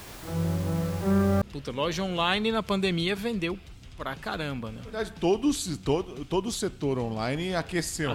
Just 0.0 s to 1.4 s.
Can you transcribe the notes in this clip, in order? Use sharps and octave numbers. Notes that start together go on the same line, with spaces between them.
F#2 E3
E3
F#2 G3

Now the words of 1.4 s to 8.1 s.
Puta, loja online na pandemia vendeu pra caramba, né? Na verdade, todo, todo, todo o setor online aqueceu, né?